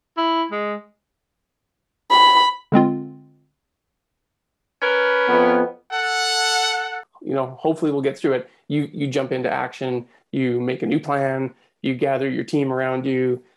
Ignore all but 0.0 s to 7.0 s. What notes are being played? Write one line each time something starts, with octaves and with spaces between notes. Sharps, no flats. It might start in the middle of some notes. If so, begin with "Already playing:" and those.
E4
G#3
B5
D3 G#3 C4 F4
C#4 A#4 B4
F2 B3
A4 F#5